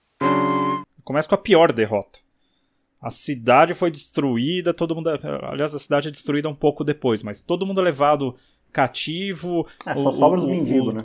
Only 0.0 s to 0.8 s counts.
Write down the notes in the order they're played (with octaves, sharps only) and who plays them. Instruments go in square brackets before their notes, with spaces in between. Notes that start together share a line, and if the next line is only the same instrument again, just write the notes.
[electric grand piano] C#3 F#3 D4 [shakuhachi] C6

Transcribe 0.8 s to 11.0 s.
Começa com a pior derrota. A cidade foi destruída, todo mundo. Aliás, a cidade é destruída um pouco depois, mas todo mundo é levado cativo. É, só o, sobra os mendigos, né?